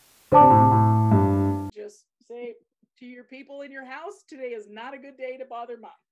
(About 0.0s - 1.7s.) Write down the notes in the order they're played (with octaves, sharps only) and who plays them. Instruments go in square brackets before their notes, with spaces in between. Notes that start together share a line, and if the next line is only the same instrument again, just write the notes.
[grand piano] D3 [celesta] C5 A5 D6
[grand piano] C3
A2
C3
A2
G2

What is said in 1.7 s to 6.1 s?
Just say, to your people in your house today is not a good day to bother mom.